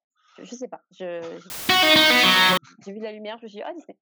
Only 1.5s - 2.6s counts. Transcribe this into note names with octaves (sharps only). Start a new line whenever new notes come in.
F#4
D#4
D#4
B3
F#3